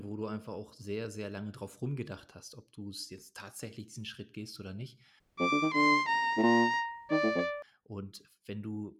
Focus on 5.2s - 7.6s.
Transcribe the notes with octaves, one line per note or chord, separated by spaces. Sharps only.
F2 D6
D3
D#3
D3 C6
A#5
A2
A#2 A#5
D#3 D5
A2
F2